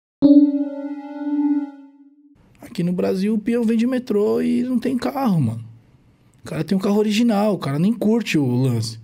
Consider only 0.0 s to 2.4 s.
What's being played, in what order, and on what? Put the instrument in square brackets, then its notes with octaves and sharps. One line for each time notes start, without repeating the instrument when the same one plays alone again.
[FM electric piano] C#4 D4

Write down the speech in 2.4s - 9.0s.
Aqui no Brasil, o peão vem de metrô e não tem carro, mano. O cara tem um carro original, o cara nem curte o lance.